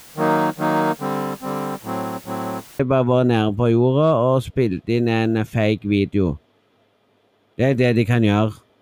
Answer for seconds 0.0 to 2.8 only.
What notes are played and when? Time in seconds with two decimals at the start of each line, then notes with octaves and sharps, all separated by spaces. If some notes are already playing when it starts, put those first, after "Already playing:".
0.17 D#3 F#3 A#3 D#4
0.58 D#3 F#3 A#3 D#4
1.00 D3 G3 C4
1.42 D3 G3 C4
1.83 A2 F#3 C4
2.26 A2 F#3 C4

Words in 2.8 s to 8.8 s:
de bare vært nede på jorda og spilt inn en fake video. Det er det de kan gjøre